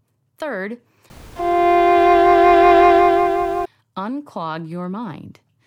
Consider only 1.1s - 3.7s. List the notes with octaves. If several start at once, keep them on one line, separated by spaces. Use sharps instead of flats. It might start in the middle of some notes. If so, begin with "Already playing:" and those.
F4 G4